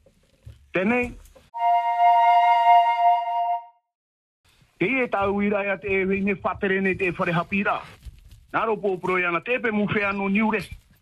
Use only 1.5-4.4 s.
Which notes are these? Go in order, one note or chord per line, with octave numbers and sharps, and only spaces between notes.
F5 A#5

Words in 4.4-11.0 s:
te tau ira ia te e ne whatere ne te whare hapira. Naro po pro iana te pe mu whea no niures.